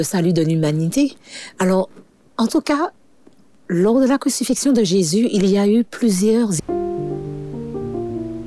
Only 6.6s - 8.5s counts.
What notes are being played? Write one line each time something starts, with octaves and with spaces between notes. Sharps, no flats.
G3 F4
D3
G4
D3
A#3 A#4
G4
A#2
F4
A#2
E4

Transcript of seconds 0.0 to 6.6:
salut de l'humanité. Alors, en tout cas, lors de la crucifixion de Jésus, il y a eu plusieurs